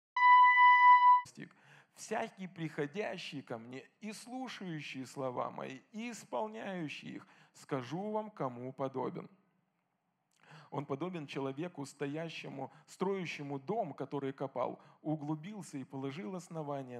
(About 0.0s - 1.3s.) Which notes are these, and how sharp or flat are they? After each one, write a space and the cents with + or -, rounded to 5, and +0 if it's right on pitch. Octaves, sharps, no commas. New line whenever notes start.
B5 +10